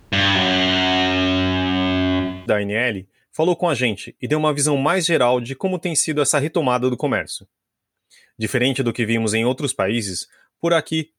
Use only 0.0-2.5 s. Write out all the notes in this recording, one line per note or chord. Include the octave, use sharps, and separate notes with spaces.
G2
F#2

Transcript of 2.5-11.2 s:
da ANL, falou com a gente e deu uma visão mais geral de como tem sido essa retomada do comércio. Diferente do que vimos em outros países, por aqui